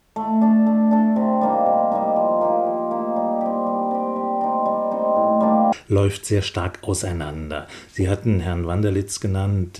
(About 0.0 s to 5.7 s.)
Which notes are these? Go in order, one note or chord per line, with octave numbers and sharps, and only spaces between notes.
A3
D4 A4
A3
D4 A4
C3
G3 A#3 D#4
C3
G3 A#3 D#4
F3
A#3 D#4 G4
F3
A#3 D#4 G4
G3
C4 G4
G3
C4 G4
G3
C4 D#4
G3
C4 D#4
A2
G3 A#3 D4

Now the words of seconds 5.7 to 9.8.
läuft sehr stark auseinander. Sie hatten Herrn Wanderlitz genannt,